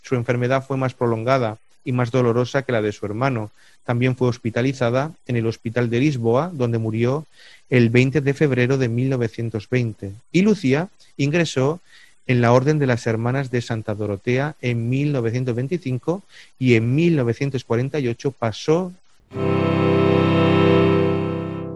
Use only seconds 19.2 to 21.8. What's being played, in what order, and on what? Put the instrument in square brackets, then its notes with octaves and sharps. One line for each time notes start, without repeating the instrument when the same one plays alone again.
[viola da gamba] G2 C3 E3